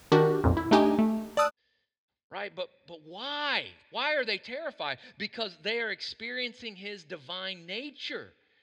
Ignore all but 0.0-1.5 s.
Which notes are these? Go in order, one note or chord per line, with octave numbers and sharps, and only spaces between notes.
D#3 D4 F#4 G4 A#4
B1 F2 A#2
E4
A3 D4 D#4 G4 D#5 G#5
A3
D5 A5 D#6 E6 F#6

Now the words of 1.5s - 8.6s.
Right? But but why? Why are they terrified? Because they are experiencing his divine nature